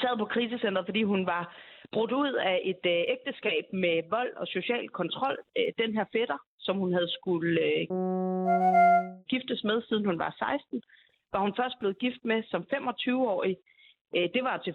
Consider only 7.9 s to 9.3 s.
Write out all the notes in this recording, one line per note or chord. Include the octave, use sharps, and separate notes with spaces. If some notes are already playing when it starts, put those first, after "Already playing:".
Already playing: F#3
F5
F#5
F5